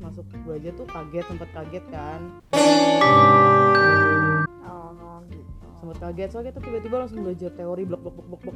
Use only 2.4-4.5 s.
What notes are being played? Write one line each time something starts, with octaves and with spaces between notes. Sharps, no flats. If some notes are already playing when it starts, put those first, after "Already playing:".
E3 C#4 D4
G#2 C3 B3 G4 D6 B6
G2 D#3 G6